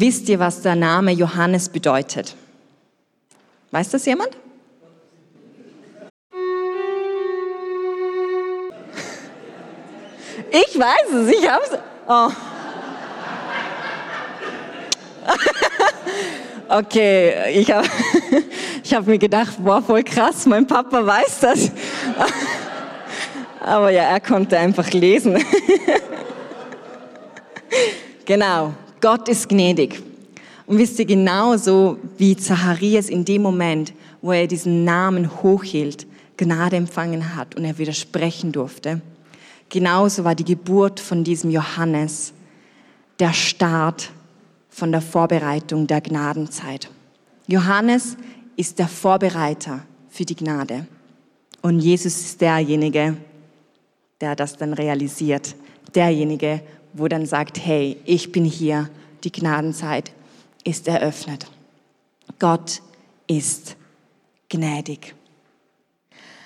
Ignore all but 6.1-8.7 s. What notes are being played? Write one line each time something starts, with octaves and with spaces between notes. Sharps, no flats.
F#4
G4
F#4
F#4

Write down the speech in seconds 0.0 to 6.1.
wisst ihr, was der Name Johannes bedeutet? Weiß das jemand?